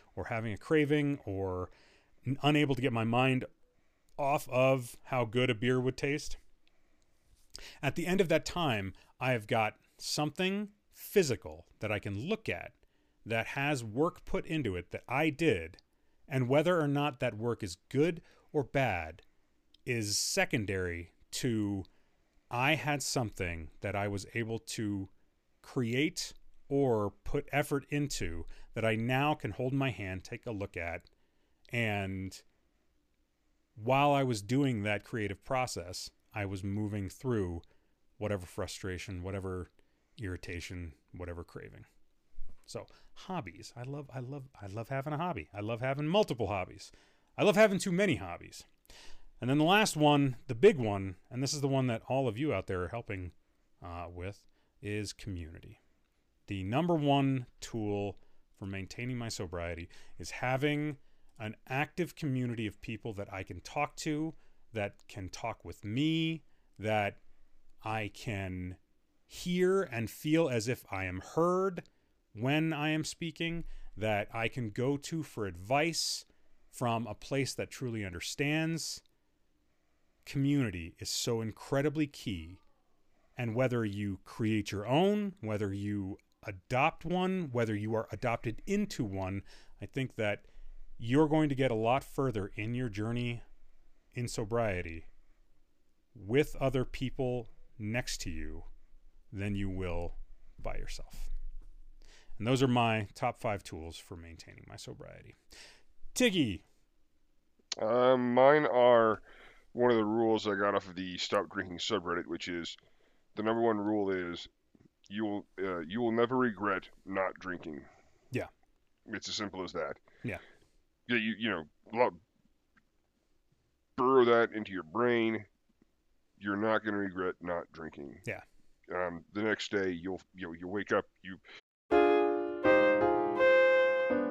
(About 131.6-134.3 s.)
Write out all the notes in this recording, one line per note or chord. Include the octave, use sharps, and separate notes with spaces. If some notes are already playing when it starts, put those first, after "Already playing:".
D4 F4 G#4
D#4 G4 C5
F4 G#4
C5
B3 D4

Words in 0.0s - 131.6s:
or having a craving or unable to get my mind off of how good a beer would taste, at the end of that time, I have got something physical that I can look at that has work put into it that I did, and whether or not that work is good or bad is secondary to I had something that I was able to create or put effort into that I now can hold my hand, take a look at, and while I was doing that creative process, I was moving through whatever frustration, whatever irritation, whatever craving. So, hobbies. I love I love I love having a hobby. I love having multiple hobbies. I love having too many hobbies. And then the last one, the big one, and this is the one that all of you out there are helping uh, with, is community. The number one tool for maintaining my sobriety is having an active community of people that I can talk to, that can talk with me, that I can hear and feel as if I am heard when I am speaking, that I can go to for advice from a place that truly understands. Community is so incredibly key and whether you create your own, whether you adopt one, whether you are adopted into one, I think that you're going to get a lot further in your journey in sobriety with other people next to you than you will by yourself. And those are my top five tools for maintaining my sobriety. Tiggy. Um, mine are one of the rules I got off of the Stop Drinking subreddit, which is the number one rule is you will uh, you will never regret not drinking. Yeah. It's as simple as that. Yeah. Yeah, you you know, burrow that into your brain. You're not going to regret not drinking. Yeah. Um, the next day you'll you know, you wake up you